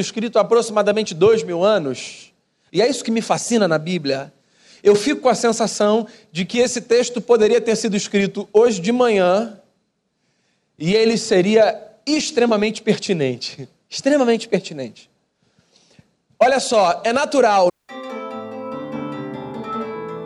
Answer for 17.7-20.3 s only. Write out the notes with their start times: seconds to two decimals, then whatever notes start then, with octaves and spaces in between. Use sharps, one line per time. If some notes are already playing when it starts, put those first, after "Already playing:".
17.89 C4 G4 C5
18.03 G4
18.09 A3 E4 A4
18.30 A2 G4
18.51 C4 E4
18.72 D2 G4 C5
18.92 D2 E4 A4
19.12 C3 G4
19.33 E1 D4
19.54 A3 D4
19.64 C4
19.73 A3 D4
19.81 E4
19.94 E3
20.08 D4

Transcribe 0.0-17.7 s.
escrito há aproximadamente dois mil anos, e é isso que me fascina na Bíblia, eu fico com a sensação de que esse texto poderia ter sido escrito hoje de manhã e ele seria extremamente pertinente. Extremamente pertinente. Olha só, é natural,